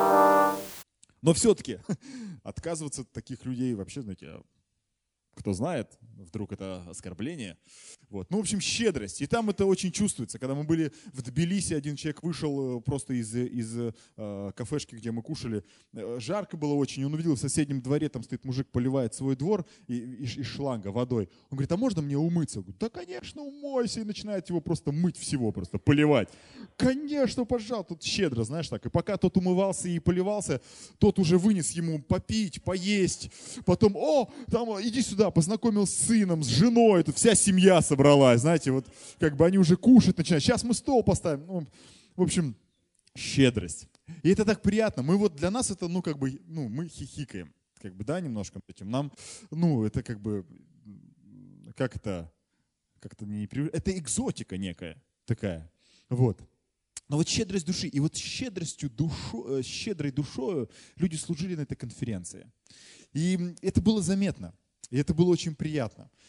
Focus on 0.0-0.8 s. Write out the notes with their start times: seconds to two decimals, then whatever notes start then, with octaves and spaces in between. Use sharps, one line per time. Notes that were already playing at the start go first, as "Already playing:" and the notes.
Already playing: G2 D#3 G3
0.10 D4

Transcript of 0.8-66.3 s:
Но все-таки отказываться от таких людей вообще, знаете, кто знает, вдруг это оскорбление. Вот. Ну, в общем, щедрость. И там это очень чувствуется. Когда мы были в Тбилиси, один человек вышел э, просто из, из э, кафешки, где мы кушали. Э, жарко было очень. Он увидел в соседнем дворе, там стоит мужик, поливает свой двор и, и, из шланга водой. Он говорит, а можно мне умыться? Он говорит, да, конечно, умойся. И начинает его просто мыть всего, просто поливать. Конечно, пожалуйста. Тут щедро, знаешь так. И пока тот умывался и поливался, тот уже вынес ему попить, поесть. Потом, о, там, иди сюда, познакомил с сыном, с женой. Тут вся семья собралась собралась, знаете, вот как бы они уже кушать начинают. Сейчас мы стол поставим. Ну, в общем, щедрость. И это так приятно. Мы вот для нас это, ну, как бы, ну, мы хихикаем, как бы, да, немножко этим. Нам, ну, это как бы, как это, как-то не Это экзотика некая такая. Вот. Но вот щедрость души, и вот щедростью душу, э, щедрой душою люди служили на этой конференции. И это было заметно. И это было очень приятно.